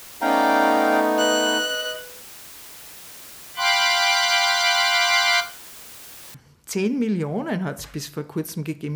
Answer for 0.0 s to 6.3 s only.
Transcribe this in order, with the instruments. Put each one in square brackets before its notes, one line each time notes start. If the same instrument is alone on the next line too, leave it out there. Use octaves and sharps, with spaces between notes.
[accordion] A3 B3 D#4 [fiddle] C#4 D5 [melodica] F5 G5 A#5
[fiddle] B4 F#6 [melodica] D#5
[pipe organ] F5 G5 B5 C6 D6 F#6